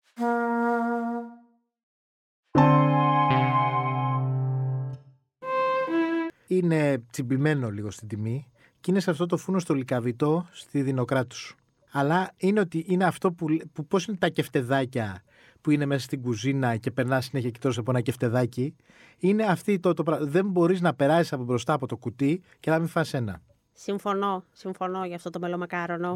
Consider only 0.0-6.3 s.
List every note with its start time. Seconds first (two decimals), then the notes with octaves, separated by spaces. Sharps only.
0.18 A#3
2.55 D3 C4 F#5 G#5 A5 C6
3.30 C3
5.46 C5
5.90 E4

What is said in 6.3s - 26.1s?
είναι τσιμπημένο λίγο στην τιμή και είναι σε αυτό το φούρνο στο λικαβιτό στη Δινοκράτους. Αλλά είναι ότι είναι αυτό που, που πώς είναι τα κεφτεδάκια που είναι μέσα στην κουζίνα και περνά συνέχεια και τρως από ένα κεφτεδάκι. Είναι αυτή το, το πράγμα. Δεν μπορείς να περάσεις από μπροστά από το κουτί και να μην φας ένα. Συμφωνώ, συμφωνώ για αυτό το μελομακάρονο.